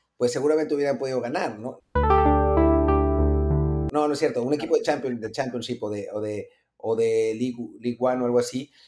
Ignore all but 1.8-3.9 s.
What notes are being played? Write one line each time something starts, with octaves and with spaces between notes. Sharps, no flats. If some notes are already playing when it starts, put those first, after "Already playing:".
D2 B4
A4
G4
A4
D2 D4
D2 E4
D2 G4
D2
D3